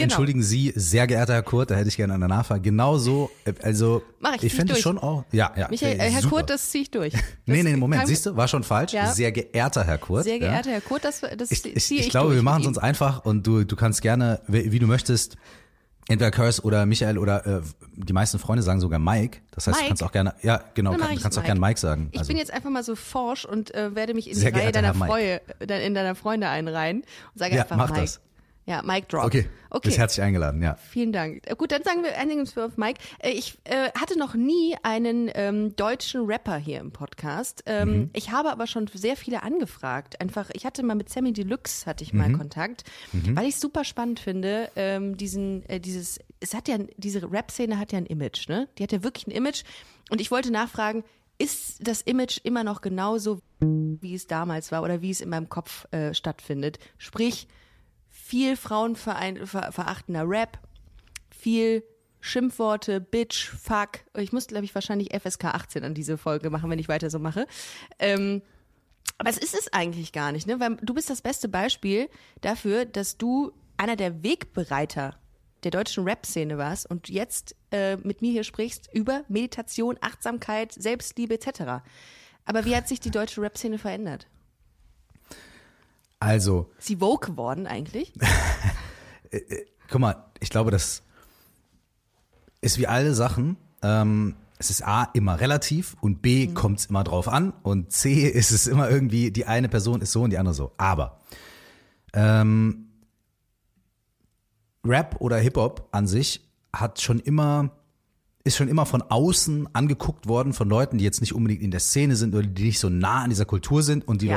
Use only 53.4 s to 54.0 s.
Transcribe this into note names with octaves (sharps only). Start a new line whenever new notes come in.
D#3